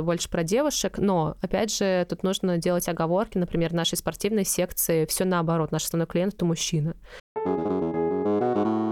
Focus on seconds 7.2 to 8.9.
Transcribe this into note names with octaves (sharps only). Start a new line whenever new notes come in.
A4
F#2 G#4
E2
G#2
F#2
E2
E2 G#4
F#2
G#2
B2 F#4
G#2
A2